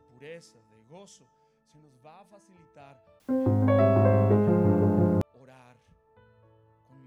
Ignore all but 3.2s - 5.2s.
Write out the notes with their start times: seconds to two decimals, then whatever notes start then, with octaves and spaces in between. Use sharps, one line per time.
3.28 C4
3.46 G#2
3.62 C4
3.68 C#5
3.78 G3 E5
3.96 G#2
4.05 C5
4.13 G3
4.30 G#3
4.47 F3
4.64 G2
4.81 G#3
4.98 F3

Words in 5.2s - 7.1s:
orar con